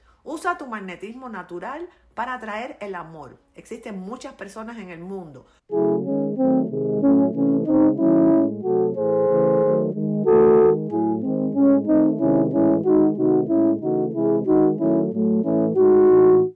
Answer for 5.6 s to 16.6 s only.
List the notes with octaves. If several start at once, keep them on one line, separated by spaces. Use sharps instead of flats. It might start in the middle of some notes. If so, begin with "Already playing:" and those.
C#3 F#3 A3 E4 G#4
D#3 G#3 C#4
D#3 F#3 A3 C4
C3 D#3 G#3
A2 F#3 A3 C#4
C3 E3 A3 C#4
C#3 G#3 C4 D#4
D#3 F#3 A3 C#4 E4
A2 G#3
C3 F#3 A3 F#4 A4
A2 E3 A3 G#4 C5
C#3 E3 A3
D#3 F#3 A3
D#3 G#3
C#3 E3 A3 F#4 A4
D#3 G#3
A2 F#3 A3 E4 G#4
D#3 G#3 C4
A2 G#3 C#4
D#3 A3 C4 D#4
C3 D#3 G#3 C#4 E4
A2 E3 G#3 C#4 E4
D#3 G#3 D#4 F#4
C3 D#3 A3 D#4 F#4
A2 G#3 C#4 E4
C#3 E3 A3 D#4 F#4
C3 E3 G#3 E4 G#4
D#3 G#3 D#4 F#4
D#3 F#3 A3 C#4 E4
A2 F#3 A3
A2 E3 A3 C#4 E4
A2 G#3 D#4 F#4
A2 E3 G#3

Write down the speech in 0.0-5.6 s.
Usa tu magnetismo natural para atraer el amor. Existen muchas personas en el mundo.